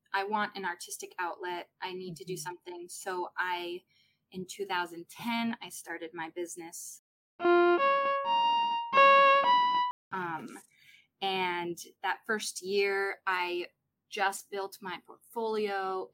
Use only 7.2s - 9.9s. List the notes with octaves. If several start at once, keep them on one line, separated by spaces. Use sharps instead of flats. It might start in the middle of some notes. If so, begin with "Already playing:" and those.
F4
C#5
A#5
C#5
B5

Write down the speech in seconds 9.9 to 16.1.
Um, and that first year, I just built my portfolio.